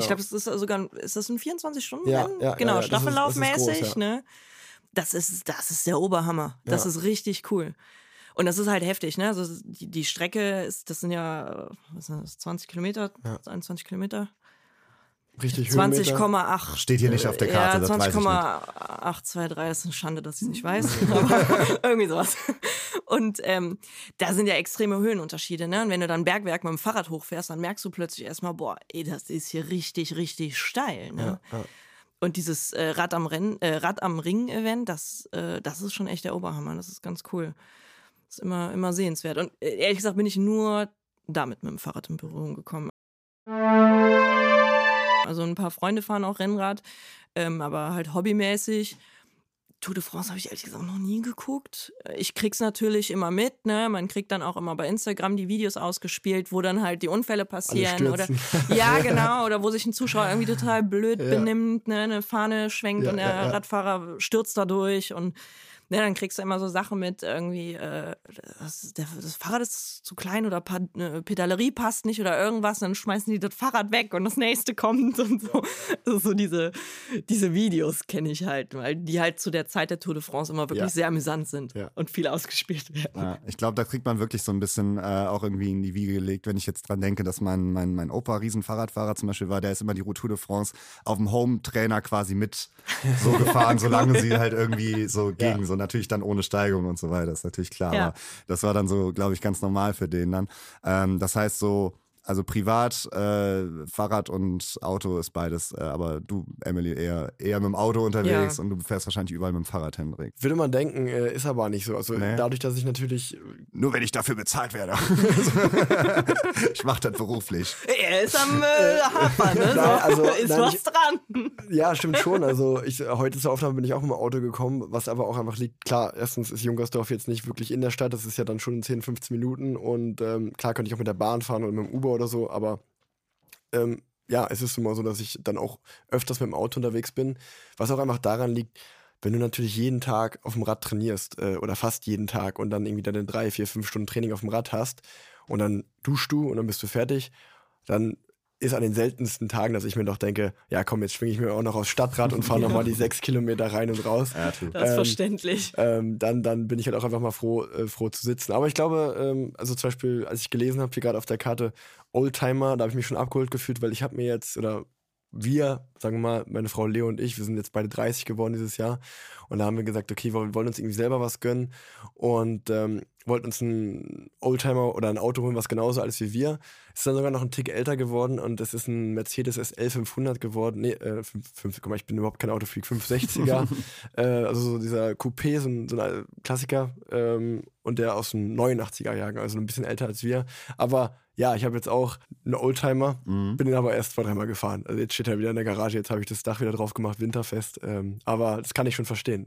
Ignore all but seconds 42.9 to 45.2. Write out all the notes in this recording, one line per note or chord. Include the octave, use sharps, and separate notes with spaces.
A3
C5
D5
A5
B5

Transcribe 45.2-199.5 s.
Also ein paar Freunde fahren auch Rennrad, ähm, aber halt hobbymäßig. Tour de France habe ich ehrlich gesagt noch nie geguckt. Ich krieg's natürlich immer mit, ne? Man kriegt dann auch immer bei Instagram die Videos ausgespielt, wo dann halt die Unfälle passieren oder ja genau oder wo sich ein Zuschauer irgendwie total blöd Ja. benimmt, ne? Eine Fahne schwenkt Ja, und der ja. Radfahrer stürzt da durch und ne, dann kriegst du immer so Sachen mit irgendwie äh, das, das Fahrrad ist zu klein oder pa äh, Pedalerie passt nicht oder irgendwas, dann schmeißen die das Fahrrad weg und das nächste kommt und so. Also so diese diese Videos kenne ich halt, weil die halt zu der Zeit der Tour de France immer wirklich Ja. sehr amüsant sind Ja. und viel ausgespielt werden. Ja, ich glaube, da kriegt man wirklich so ein bisschen äh, auch irgendwie in die Wiege gelegt, wenn ich jetzt dran denke, dass mein, mein, mein Opa Riesenfahrradfahrer zum Beispiel war, der ist immer die Tour de France auf dem Home-Trainer quasi mit so gefahren, solange sie halt irgendwie so ging. So natürlich dann ohne Steigung und so weiter, ist natürlich klar. Ja. Aber das war dann so, glaube ich, ganz normal für den dann. Ähm, das heißt so, also privat, äh, Fahrrad und Auto ist beides, äh, aber du, Emily, eher, eher mit dem Auto unterwegs Ja. und du fährst wahrscheinlich überall mit dem Fahrrad, Hendrik. Würde man denken, äh, ist aber nicht so. Also Nee. dadurch, dass ich natürlich Nur wenn ich dafür bezahlt werde. ich mache das beruflich. Er ist am äh, Hafer, ne? Nein, also, ist nein, was ich- dran. Ja, stimmt schon. Also ich heute zur Aufnahme bin ich auch mit dem Auto gekommen, was aber auch einfach liegt. Klar, erstens ist Junkersdorf jetzt nicht wirklich in der Stadt, das ist ja dann schon in 10, 15 Minuten und ähm, klar könnte ich auch mit der Bahn fahren oder mit dem Uber oder so, aber ähm, ja, es ist immer so, dass ich dann auch öfters mit dem Auto unterwegs bin, was auch einfach daran liegt, wenn du natürlich jeden Tag auf dem Rad trainierst äh, oder fast jeden Tag und dann irgendwie deine drei, vier, fünf Stunden Training auf dem Rad hast und dann duschst du und dann bist du fertig, dann ist an den seltensten Tagen, dass ich mir doch denke, ja komm, jetzt schwinge ich mir auch noch aufs Stadtrad und fahre noch nochmal die sechs Kilometer rein und raus. Ja, true. Das ist Ähm, verständlich. Ähm, dann, dann bin ich halt auch einfach mal froh, äh, froh zu sitzen. Aber ich glaube, ähm, also zum Beispiel, als ich gelesen habe, hier gerade auf der Karte Oldtimer, da habe ich mich schon abgeholt gefühlt, weil ich habe mir jetzt, oder wir, sagen wir mal, meine Frau Leo und ich, wir sind jetzt beide 30 geworden dieses Jahr. Und da haben wir gesagt, okay, wir wollen uns irgendwie selber was gönnen und ähm, wollten uns einen Oldtimer oder ein Auto holen, was genauso alt ist wie wir. Ist dann sogar noch ein Tick älter geworden und es ist ein Mercedes SL 500 geworden. Nee, äh, 5, 5, guck mal, ich bin überhaupt kein Autofreak, 560er. äh, also so dieser Coupé, so ein, so ein Klassiker ähm, und der aus dem 89er Jahrgang, also ein bisschen älter als wir. Aber ja, ich habe jetzt auch einen Oldtimer, bin den aber erst zwei, dreimal gefahren. Also jetzt steht er wieder in der Garage, jetzt habe ich das Dach wieder drauf gemacht, winterfest. Ähm, aber das kann ich schon verstehen.